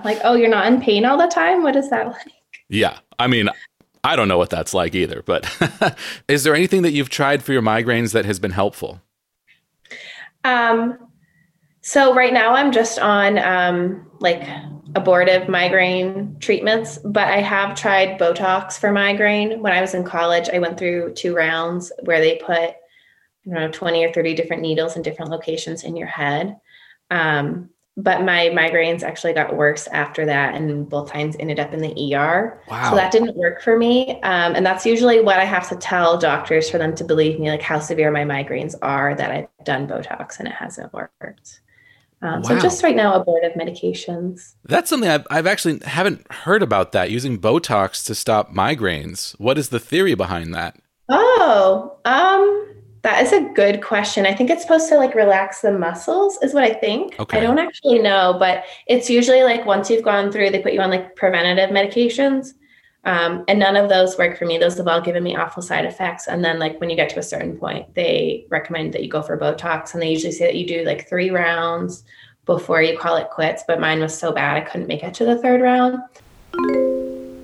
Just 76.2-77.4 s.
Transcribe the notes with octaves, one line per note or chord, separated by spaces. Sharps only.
F4
C4
G#4
C#5
C5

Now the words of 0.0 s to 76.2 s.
Like, oh, you're not in pain all the time? What is that like? yeah i mean i don't know what that's like either but is there anything that you've tried for your migraines that has been helpful Um, so right now I'm just on um, like abortive migraine treatments, but I have tried Botox for migraine. When I was in college, I went through two rounds where they put, I don't know, 20 or 30 different needles in different locations in your head. Um, but my migraines actually got worse after that, and both times ended up in the ER. Wow. So that didn't work for me. Um, and that's usually what I have to tell doctors for them to believe me, like how severe my migraines are, that I've done Botox and it hasn't worked. Um, So just right now, abortive medications. that's something I've, I've actually haven't heard about that using botox to stop migraines what is the theory behind that Oh, um, that is a good question. I think it's supposed to like relax the muscles, is what I think. Okay. I don't actually know, but it's usually like once you've gone through, they put you on like preventative medications. Um, and none of those work for me. Those have all given me awful side effects. And then, like, when you get to a certain point, they recommend that you go for Botox. And they usually say that you do like three rounds before you call it quits. But mine was so bad, I couldn't make it to the third round.